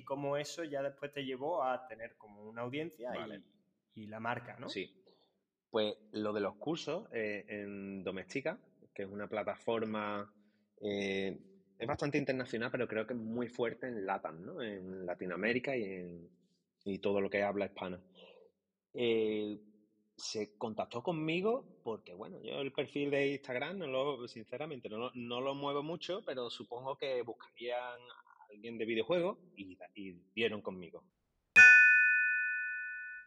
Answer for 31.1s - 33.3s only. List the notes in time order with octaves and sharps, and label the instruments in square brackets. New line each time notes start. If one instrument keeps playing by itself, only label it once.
[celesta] F#6 A6 D#7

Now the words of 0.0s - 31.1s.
y cómo eso ya después te llevó a tener como una audiencia y, la marca, ¿no? Sí. Pues lo de los cursos eh, en Domestica, que es una plataforma, eh, es bastante internacional, pero creo que es muy fuerte en LATAM, ¿no? En Latinoamérica y en, y todo lo que habla hispana. Eh, se contactó conmigo porque, bueno, yo el perfil de Instagram, no lo, sinceramente, no, no lo muevo mucho, pero supongo que buscarían a alguien de videojuegos y, y vieron conmigo,